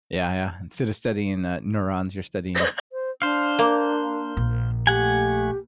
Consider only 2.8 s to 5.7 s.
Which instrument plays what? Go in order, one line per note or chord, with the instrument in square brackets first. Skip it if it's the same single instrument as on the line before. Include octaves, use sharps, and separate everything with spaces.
[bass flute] C5
[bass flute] D4 [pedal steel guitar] C5 F5
[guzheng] A#3
[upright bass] A#1
[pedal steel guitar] A3 F#5 G#5 [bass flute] G4